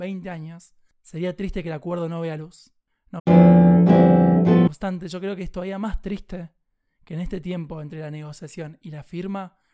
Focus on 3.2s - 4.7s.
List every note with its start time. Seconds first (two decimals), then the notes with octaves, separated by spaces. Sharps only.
3.27 E2 D3 F3 A3 C4 E4
3.86 E2 D3 G3 A3 C4 E4
4.45 A2 F3 B3 E4 A4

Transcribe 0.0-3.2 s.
20 años, sería triste que el acuerdo no vea luz. No